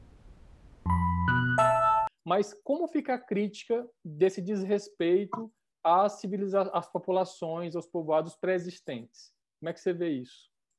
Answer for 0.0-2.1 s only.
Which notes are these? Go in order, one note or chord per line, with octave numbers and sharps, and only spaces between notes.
F2 B5
B2 F#6
E5 A5 E6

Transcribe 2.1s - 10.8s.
Mas como fica a crítica desse desrespeito às às populações, aos povoados pré-existentes? Como é que você vê isso?